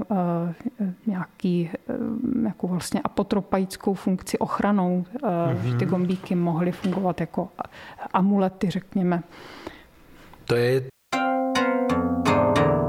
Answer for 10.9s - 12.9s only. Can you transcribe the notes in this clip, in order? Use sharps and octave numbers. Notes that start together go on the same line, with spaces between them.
C4 F5 G5
B3 C5 F5 F#5 A#5
F2
E2 G#2 C3 D4 D#4 C5
E2 A#2 D3 E4 A#5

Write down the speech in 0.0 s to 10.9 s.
uh, nějaký, uh, nějakou vlastně apotropaickou funkci ochranou, uh, mm-hmm. že ty gombíky mohly fungovat jako amulety, řekněme. To je,